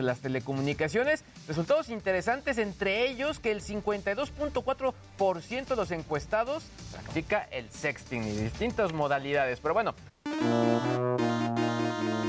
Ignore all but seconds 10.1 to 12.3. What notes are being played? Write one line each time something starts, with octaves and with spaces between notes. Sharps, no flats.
D4
D#4
A#2 D4 E4
B2
A#2 D#4 F4
D#4 F4
A2